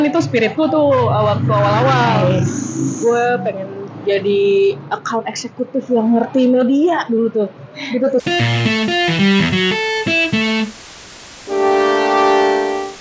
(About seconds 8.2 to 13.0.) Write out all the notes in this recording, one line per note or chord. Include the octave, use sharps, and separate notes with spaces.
F4
A#2
A3
F4
E3
G3
E2
F#3
A4
E4
A3
A3 A#3 D4 G4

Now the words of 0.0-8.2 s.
kan itu spiritku tuh waktu awal-awal. Gue pengen jadi account eksekutif yang ngerti media dulu tuh. Itu tuh